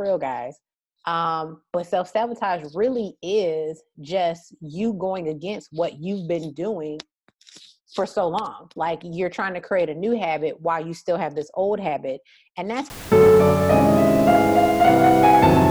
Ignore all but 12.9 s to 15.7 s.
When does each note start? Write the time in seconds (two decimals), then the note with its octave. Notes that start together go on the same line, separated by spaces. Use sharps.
13.12 F#2 D3 F#3 A4
13.40 D5
13.69 C3 D#3 G#3 C#4 E4 D#5
13.98 E5
14.27 G#2 E3 G#3 F5
14.56 F5
14.80 F5
14.84 C3 E3 G3 F#5
15.04 F#5
15.23 G#5
15.42 F2 C3 D#3 F#3 A5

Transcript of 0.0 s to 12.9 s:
real guys um but self-sabotage really is just you going against what you've been doing for so long. Like you're trying to create a new habit while you still have this old habit. And that's